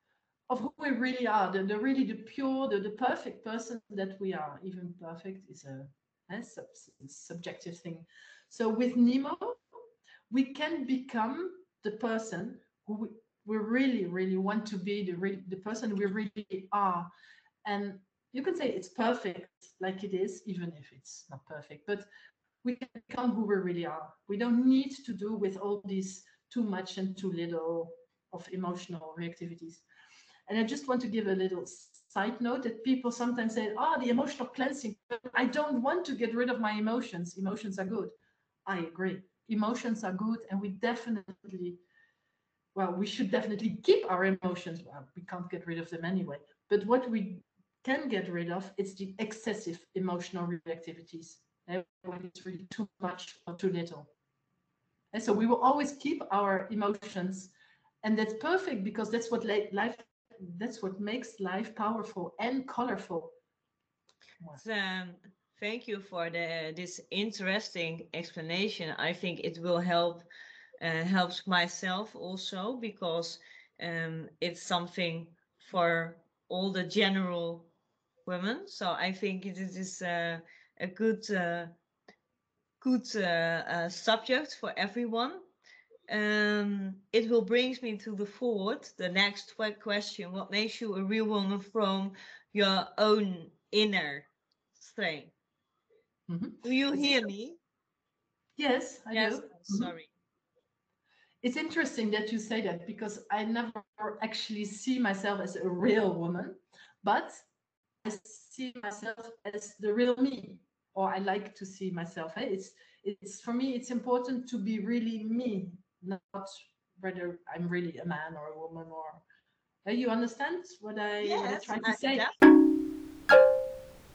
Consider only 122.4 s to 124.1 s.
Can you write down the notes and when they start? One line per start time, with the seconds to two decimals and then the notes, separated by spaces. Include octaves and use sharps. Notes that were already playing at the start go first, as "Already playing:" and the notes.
122.42 C#4 D#4 F#4 G#6
123.29 C5 D5 G#5 F6 G#6